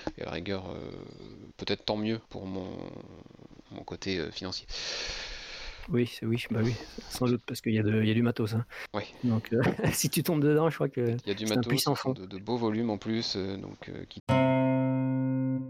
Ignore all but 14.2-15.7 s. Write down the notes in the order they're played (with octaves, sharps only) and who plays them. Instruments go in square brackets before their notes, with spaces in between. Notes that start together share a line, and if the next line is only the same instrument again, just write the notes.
[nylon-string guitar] C3 C4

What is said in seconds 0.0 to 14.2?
Et à la rigueur, peut-être tant mieux pour mon mon côté financier. Oui, oui, bah oui, sans doute, parce qu'il y, y, a du matos. Hein. Oui. Donc, euh, si tu tombes dedans, je crois que. Il y a du matos, de, de, beaux volumes en plus, euh, donc euh, qui